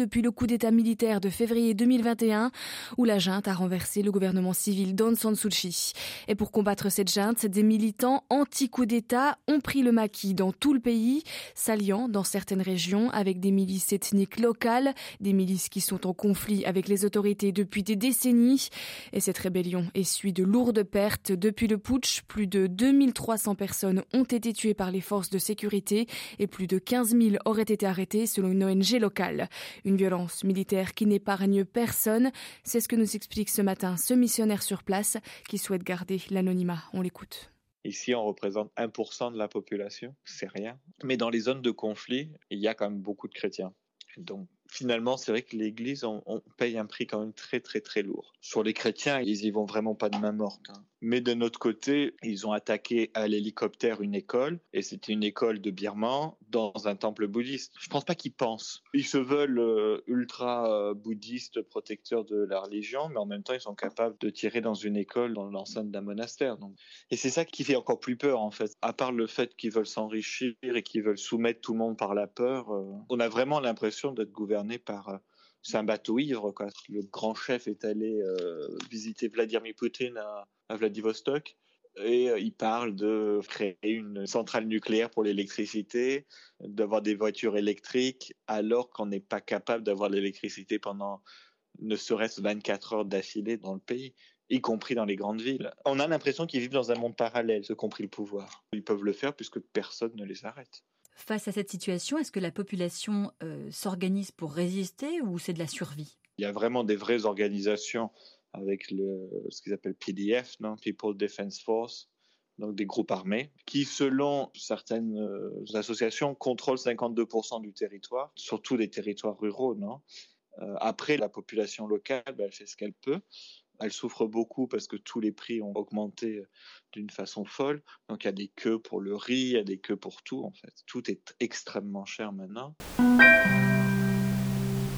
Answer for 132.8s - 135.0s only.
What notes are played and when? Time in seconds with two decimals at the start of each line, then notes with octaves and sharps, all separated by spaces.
132.99 B3
133.19 E5 G6 A#6 D7
133.45 C3 G3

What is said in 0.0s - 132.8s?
depuis le coup d'État militaire de février 2021 où la junte a renversé le gouvernement civil d'Aung San Suu Kyi. Et pour combattre cette junte, des militants anti-coup d'État ont pris le maquis dans tout le pays, s'alliant dans certaines régions avec des milices ethniques locales, des milices qui sont en conflit avec avec les autorités depuis des décennies. Et cette rébellion essuie de lourdes pertes. Depuis le putsch, plus de 2300 personnes ont été tuées par les forces de sécurité et plus de 15 000 auraient été arrêtées selon une ONG locale. Une violence militaire qui n'épargne personne. C'est ce que nous explique ce matin ce missionnaire sur place qui souhaite garder l'anonymat. On l'écoute. Ici, on représente 1% de la population, c'est rien. Mais dans les zones de conflit, il y a quand même beaucoup de chrétiens. Donc finalement, c'est vrai que l'Église, on, paye un prix quand même très très très lourd. Sur les chrétiens, ils y vont vraiment pas de main morte. Hein. Mais de notre côté, ils ont attaqué à l'hélicoptère une école, et c'était une école de birman dans un temple bouddhiste. Je pense pas qu'ils pensent. Ils se veulent euh, ultra euh, bouddhistes, protecteurs de la religion, mais en même temps, ils sont capables de tirer dans une école, dans l'enceinte d'un monastère. Et c'est ça qui fait encore plus peur, en fait. À part le fait qu'ils veulent s'enrichir et qu'ils veulent soumettre tout le monde par la peur, euh, on a vraiment l'impression d'être gouverné par c'est un bateau ivre. Quoi. Le grand chef est allé visiter Vladimir Poutine à, à Vladivostok et euh, il parle de créer une centrale nucléaire pour l'électricité, d'avoir des voitures électriques, alors qu'on n'est pas capable d'avoir l'électricité pendant ne serait-ce 24 heures d'affilée dans le pays, y compris dans les grandes villes. On a l'impression qu'ils vivent dans un monde parallèle, ceux qui ont pris le pouvoir. Ils peuvent le faire puisque personne ne les arrête. Face à cette situation, est-ce que la population euh, s'organise pour résister ou c'est de la survie? Il y a vraiment des vraies organisations avec le, ce qu'ils appellent PDF, People Defense Force, donc des groupes armés, qui, selon certaines euh, associations, contrôlent 52% du territoire, surtout des territoires ruraux. Euh, après, la population locale, ben, elle fait ce qu'elle peut. Elle souffre beaucoup parce que tous les prix ont augmenté euh, d'une façon folle. Donc il y a des queues pour le riz, il y a des queues pour tout en fait. Tout est extrêmement cher maintenant.